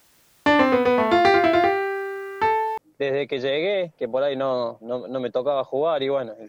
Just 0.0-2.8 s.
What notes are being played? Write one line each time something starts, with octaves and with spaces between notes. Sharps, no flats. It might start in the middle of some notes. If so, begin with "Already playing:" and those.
D4
C4
B3
B3
A3
F4
G4
F4
E4
F4
G4
A4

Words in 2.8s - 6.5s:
desde que llegué, que por ahí no, no, no me tocaba jugar y bueno, el